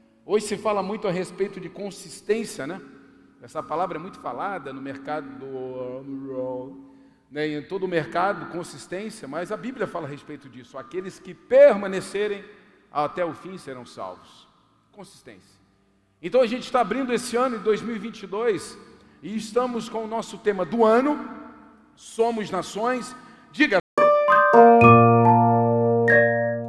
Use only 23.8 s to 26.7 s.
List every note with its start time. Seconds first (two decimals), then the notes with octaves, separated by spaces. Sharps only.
23.98 D5
24.28 C6 D#6 G6
24.53 A#3
24.81 A#2 D6 D#7
25.25 A5
26.08 D5 G#6 A#6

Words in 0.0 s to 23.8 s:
Hoje se fala muito a respeito de consistência, né? Essa palavra é muito falada no mercado do né, em todo o mercado, consistência, mas a Bíblia fala a respeito disso. Aqueles que permanecerem até o fim serão salvos. Consistência. Então a gente está abrindo esse ano de 2022 e estamos com o nosso tema do ano, Somos Nações. Diga,